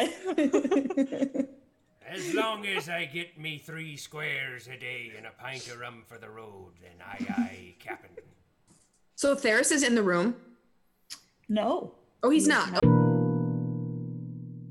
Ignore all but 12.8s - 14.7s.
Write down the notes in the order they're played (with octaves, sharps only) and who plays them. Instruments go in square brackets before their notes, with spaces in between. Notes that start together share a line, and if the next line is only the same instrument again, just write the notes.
[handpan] B2 E3 A#3 D4 A#4 B4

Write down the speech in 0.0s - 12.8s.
no. It. As long as I get me three squares a day and a pint of rum for the road, then aye aye, Captain. so Theris is in the room. no. Oh, he's He is not.